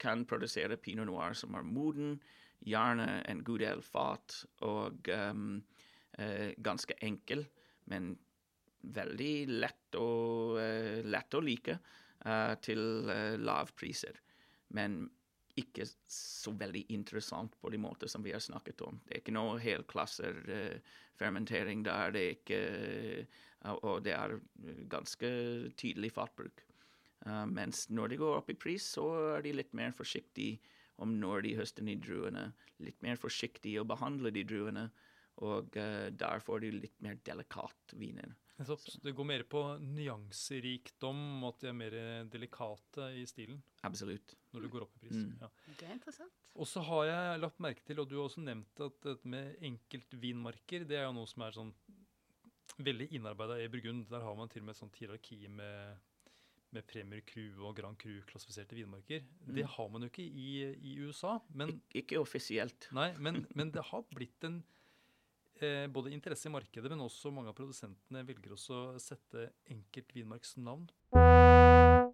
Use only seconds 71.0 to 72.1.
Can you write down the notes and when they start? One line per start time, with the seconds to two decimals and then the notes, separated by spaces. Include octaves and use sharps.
71.15 E2 B3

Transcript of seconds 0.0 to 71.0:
kan produsere pinot noir som er moden, gjerne en god del fat, og um, uh, ganske enkel, men veldig lett å, uh, lett å like uh, til lav priser. Men ikke så veldig interessant på de måter som vi har snakket om. Det er ikke noe helklasserfermentering uh, der, det er ikke uh, Og det er ganske tydelig fatbruk. Uh, mens når de går opp i pris, så er de litt mer forsiktige om når de høster de druene. Litt mer forsiktige å behandle de druene, og der får de litt mer delikat viner. Så det går mer på nyanserikdom, at de er mer delikate i stilen? Absolutt. Når du går opp i pris. Mm. Ja. Det er interessant. Og så har jeg lagt merke til, og du har også nevnt at dette med enkeltvinmarker, det er jo noe som er sånn veldig innarbeida i Burgund. Der har man til og med et sånt hierarki med, med Premier Cru og Grand Cru-klassifiserte vinmarker. Mm. Det har man jo ikke i, i USA. Men, Ik ikke offisielt. Nei, men, men det har blitt en både interesse i markedet, men også mange av produsentene velger også å sette enkelt vinmarksnavn